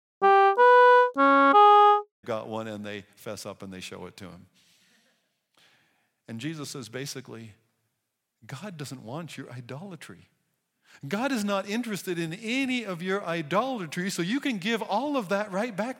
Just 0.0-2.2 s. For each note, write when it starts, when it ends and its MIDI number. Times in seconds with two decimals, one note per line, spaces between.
0.23 0.50 67
0.58 1.04 71
1.18 1.50 61
1.53 1.95 68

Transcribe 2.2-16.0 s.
got one and they fess up and they show it to him. And Jesus says basically, God doesn't want your idolatry. God is not interested in any of your idolatry, so you can give all of that right back